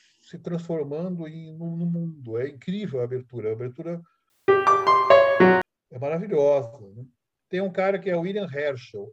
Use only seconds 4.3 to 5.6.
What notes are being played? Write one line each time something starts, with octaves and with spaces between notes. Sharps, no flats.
G4
D6
C6
C#5
F#3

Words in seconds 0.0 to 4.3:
se transformando em, no, no, mundo. É incrível a abertura. A abertura